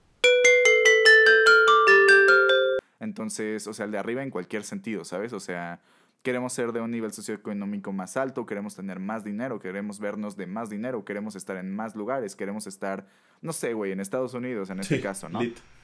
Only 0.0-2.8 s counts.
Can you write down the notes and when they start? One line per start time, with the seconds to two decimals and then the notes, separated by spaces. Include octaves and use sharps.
0.24 B4 D7
0.44 B4 C7
0.65 A4 C7
0.85 A4 B6
1.05 A4 A6
1.26 A4 G6
1.46 A4 F6
1.67 A4 D6
1.87 G4 A6
2.08 G4 G6
2.28 C5 F6
2.49 C5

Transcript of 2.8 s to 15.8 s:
Entonces, o sea, al de arriba en cualquier sentido, ¿sabes? O sea, queremos ser de un nivel socioeconómico más alto, queremos tener más dinero, queremos vernos de más dinero, queremos estar en más lugares, queremos estar, no sé, güey, en Estados Unidos en este caso, ¿no?